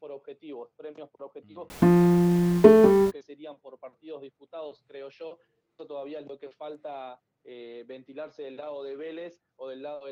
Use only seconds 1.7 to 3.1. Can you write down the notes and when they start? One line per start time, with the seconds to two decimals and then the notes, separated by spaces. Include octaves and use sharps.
1.82 F3
2.64 A3
2.84 G3